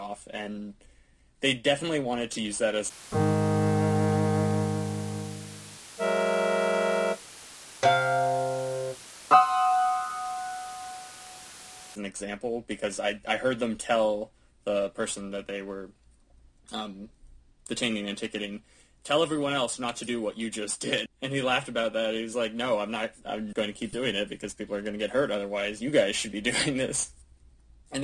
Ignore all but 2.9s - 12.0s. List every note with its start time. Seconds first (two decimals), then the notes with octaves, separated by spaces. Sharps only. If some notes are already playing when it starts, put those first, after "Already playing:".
3.12 G#2 D#3
6.00 F#3 G#3 A#4 E5
7.83 C3 F5
9.31 F#5 C6 D#6 E6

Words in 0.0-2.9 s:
off and they definitely wanted to use that as